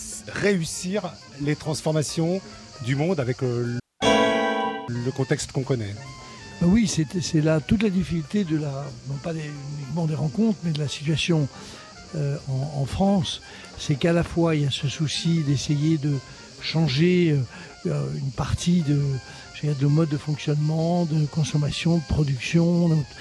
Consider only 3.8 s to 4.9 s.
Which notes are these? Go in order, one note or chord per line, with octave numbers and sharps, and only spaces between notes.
A3 A#3 C#4 E4 B4 G5 B5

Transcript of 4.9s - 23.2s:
le contexte qu'on connaît. Ben Oui, c'est là toute la difficulté de la, non pas uniquement des rencontres, mais de la situation euh, en, France. C'est qu'à la fois il y a ce souci d'essayer de changer euh, une partie de, de mode de fonctionnement, de consommation, de production, de